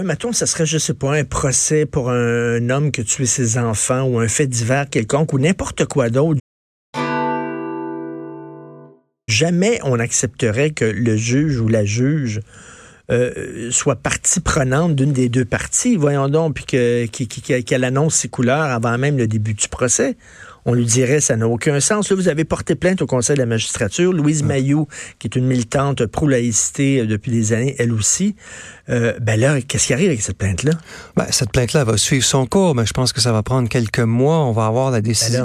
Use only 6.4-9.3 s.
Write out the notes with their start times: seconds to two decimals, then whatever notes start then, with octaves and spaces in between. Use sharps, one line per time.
6.94 D3 B3 E4 G4